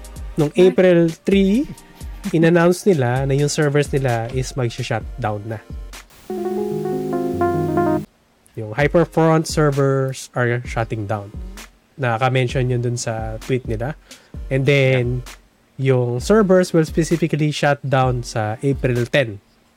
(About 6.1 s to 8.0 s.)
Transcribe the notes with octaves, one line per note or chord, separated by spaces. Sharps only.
G#3 F#4
F4
F#4
G#3
G#4
D#3
F#4
C4
C4 F4
F#2
F4
D#3
D#4
G#3 F4
D#4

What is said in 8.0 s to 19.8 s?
Yung Hyperfront servers are shutting down. Nakaka-mention yun dun sa tweet nila. And then, yung servers will specifically shut down sa April 10.